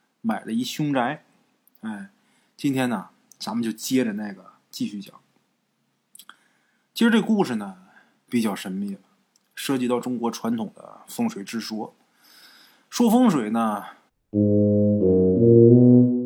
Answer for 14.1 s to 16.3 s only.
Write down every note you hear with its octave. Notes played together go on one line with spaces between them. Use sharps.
G#2
F#2
A#2
B2